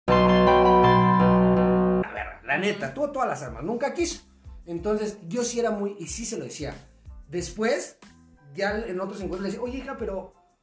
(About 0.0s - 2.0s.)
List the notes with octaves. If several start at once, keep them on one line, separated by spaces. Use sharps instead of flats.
B1 A5 C6
A5 C6
F#3 G5 B5
G5 B5
B2 A5 C6
B1
B1